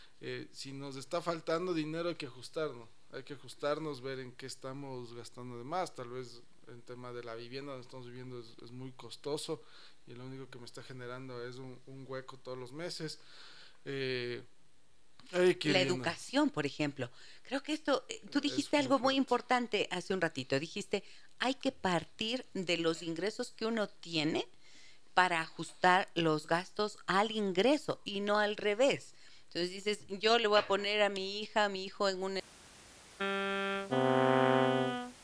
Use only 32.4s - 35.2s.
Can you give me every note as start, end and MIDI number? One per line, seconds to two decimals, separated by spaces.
33.21 33.84 55
33.92 34.89 48
33.92 35.06 59